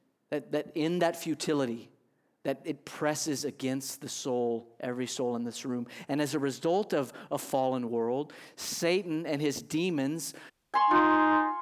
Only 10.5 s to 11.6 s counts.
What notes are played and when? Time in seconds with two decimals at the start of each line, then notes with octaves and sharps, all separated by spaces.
10.74 G#5 C6 C#6
10.91 D#4 F4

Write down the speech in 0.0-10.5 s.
that, that in that futility, that it presses against the soul, every soul in this room. And as a result of a fallen world, Satan and his demons,